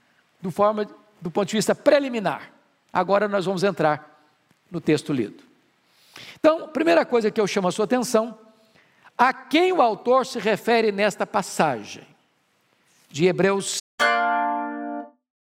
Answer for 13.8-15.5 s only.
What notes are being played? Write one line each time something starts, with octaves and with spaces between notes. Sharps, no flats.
A#3 D4 C6 F#6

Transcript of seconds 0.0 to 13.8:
do, forma, do ponto de vista preliminar. Agora nós vamos entrar no texto lido. Então, primeira coisa que eu chamo a sua atenção, a quem o autor se refere nesta passagem de Hebreus